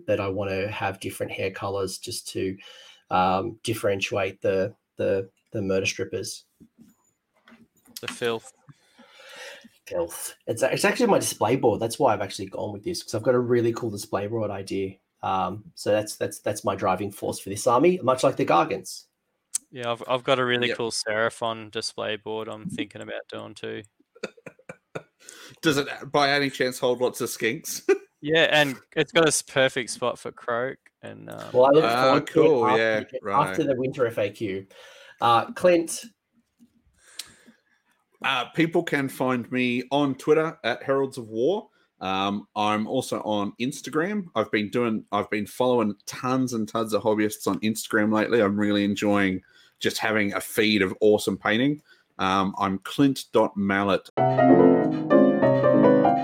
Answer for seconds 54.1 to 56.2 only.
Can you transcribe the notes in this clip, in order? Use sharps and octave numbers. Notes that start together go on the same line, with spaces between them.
C3 E5 F#5
D#5 F5
F3 A3 C#4 F4
A4 B4
D#3
G#3 C#4 F4 C5 D5
C3 C#5 D#5
C5 D5
D#3 G#3 C4
B4 C#5
F5 G5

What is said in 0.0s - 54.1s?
that I want to have different hair colors just to um, differentiate the the the murder strippers. The filth. Filth. It's it's actually my display board. That's why I've actually gone with this because I've got a really cool display board idea. Um, so that's that's that's my driving force for this army, much like the Gargants. Yeah, I've I've got a really yep. cool Seraphon display board. I'm thinking about doing too. Does it by any chance hold lots of skinks? yeah, and it's got a perfect spot for Kroak. And um, well, I look ah, forward uh, cool. After, yeah, right. after the winter FAQ. Uh, Clint. Uh, people can find me on Twitter at Heralds of War. Um, I'm also on Instagram. I've been doing, I've been following tons and tons of hobbyists on Instagram lately. I'm really enjoying just having a feed of awesome painting. Um, I'm clint.mallet